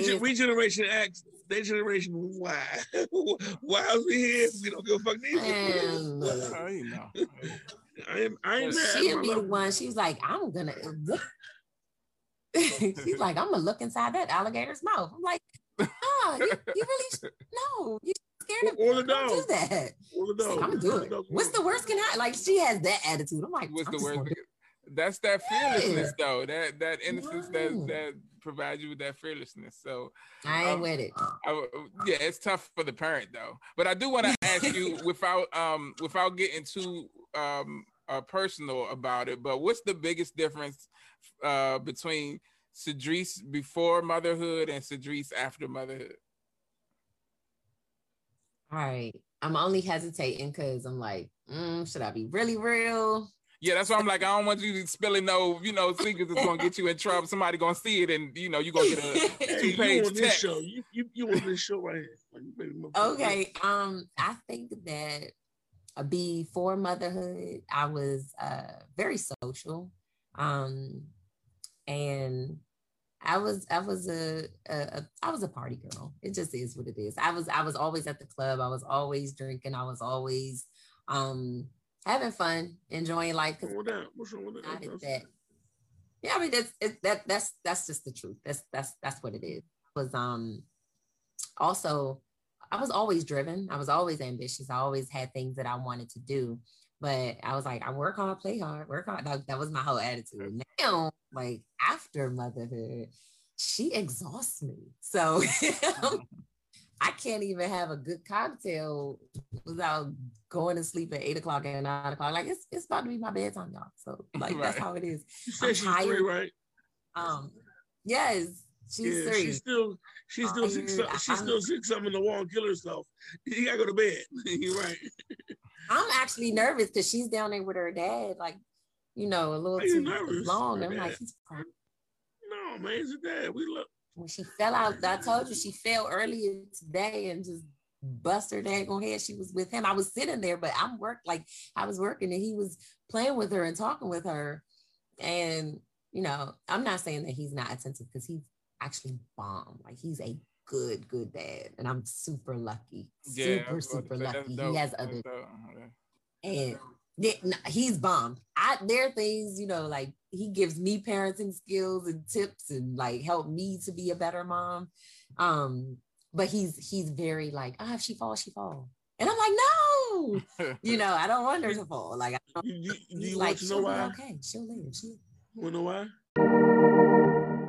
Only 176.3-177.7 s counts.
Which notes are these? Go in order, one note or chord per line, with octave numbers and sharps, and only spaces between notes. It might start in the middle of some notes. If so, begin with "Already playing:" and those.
D#3 G3 A#3 A#4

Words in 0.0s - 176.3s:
We, generation X, they generation Y. Why are we here? We don't give a fuck neither. I know. I am. I am. She'll be the one. She's like, I'm gonna. She's like, I'm gonna look inside that alligator's mouth. I'm like, ah, you, you really no, you scared of or the dog. do that. Or the dog. I'm doing it. What's the worst can happen? Like she has that attitude. I'm like, what's I'm the worst? That's that fearlessness yeah. though. That that innocence that that provides you with that fearlessness. So I ain't um, with it. I, yeah, it's tough for the parent though. But I do want to ask you without um without getting too um uh, personal about it. But what's the biggest difference uh, between Cedrece before motherhood and Cedrece after motherhood? All right. I'm only hesitating because I'm like, mm, should I be really real? Yeah, that's why I'm like, I don't want you spilling no, you know, secrets that's gonna get you in trouble. Somebody gonna see it, and you know, you're gonna get a two page hey, text. Show. You, you, you on this show right here. okay. Um, I think that before motherhood, I was uh, very social. Um, and I was I was a, a, a I was a party girl. It just is what it is. I was I was always at the club. I was always drinking. I was always um having fun, enjoying life. What's wrong with that? What's wrong with that? that. Yeah, I mean that's it, that that's that's just the truth. That's that's that's what it is. It was um also I was always driven. I was always ambitious. I always had things that I wanted to do. But I was like, I work hard, play hard, work hard. That, that was my whole attitude. Now, like after motherhood, she exhausts me. So I can't even have a good cocktail without going to sleep at eight o'clock and nine o'clock. Like it's it's about to be my bedtime, y'all. So like right. that's how it is. She's tired. Three, right? Um, yes, She's yeah, three. She's still she's still sick, she's still sick something in the wall and kill herself. You gotta go to bed. You're right. I'm actually nervous because she's down there with her dad, like, you know, a little too nervous? long. I'm like, he's crying. No, man, it's a dad. We look. When she fell out, I told you she fell earlier today and just bust her daggone head. She was with him. I was sitting there, but I'm work like I was working and he was playing with her and talking with her. And you know, I'm not saying that he's not attentive because he's actually bomb. Like he's a good, good dad. And I'm super lucky. Yeah, super, super lucky. He has other and he's bomb. I there are things, you know, like he gives me parenting skills and tips and like help me to be a better mom. Um, but he's he's very like, ah, oh, if she falls, she falls. And I'm like, no, you know, I don't want her to fall. Like, I don't, You, you, do you like, want to know she'll why? okay, she'll live. She, Want to know why?